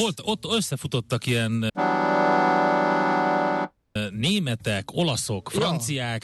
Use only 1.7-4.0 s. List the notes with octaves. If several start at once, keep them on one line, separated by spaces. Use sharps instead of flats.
E3 F#3 G3 B3 D4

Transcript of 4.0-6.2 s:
németek, olaszok, Ja.